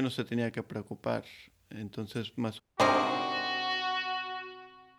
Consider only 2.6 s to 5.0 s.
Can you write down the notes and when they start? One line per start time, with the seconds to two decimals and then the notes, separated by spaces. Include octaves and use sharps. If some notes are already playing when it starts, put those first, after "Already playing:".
2.80 C3 D4 D#4 F#4 G#4 A#4 C5